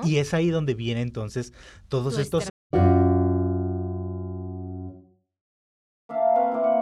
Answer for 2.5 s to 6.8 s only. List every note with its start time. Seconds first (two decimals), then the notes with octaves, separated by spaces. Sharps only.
2.73 F#2 F4 F#4 D5
6.09 A#3 E5 F5 A5
6.35 C4 B4 F5 C#6
6.52 A#3 E4
6.64 F#5